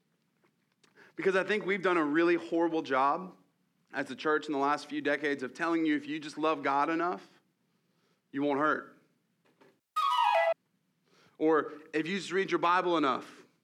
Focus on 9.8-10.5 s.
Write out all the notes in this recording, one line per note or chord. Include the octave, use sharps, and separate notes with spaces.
D#6
C#6
B5
A#5
G#5
E5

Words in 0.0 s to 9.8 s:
Because I think we've done a really horrible job as a church in the last few decades of telling you if you just love God enough, you won't hurt.